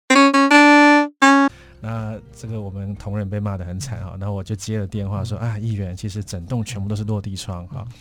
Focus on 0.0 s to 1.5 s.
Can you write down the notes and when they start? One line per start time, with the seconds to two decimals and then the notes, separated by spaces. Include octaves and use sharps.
0.10 C4
0.15 C#4
0.34 C#4
0.51 D4
1.22 C#4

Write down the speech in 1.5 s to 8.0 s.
那这个我们同仁被骂得很惨哈，然后我就接了电话说啊，议员其实整栋全部都是落地窗哈，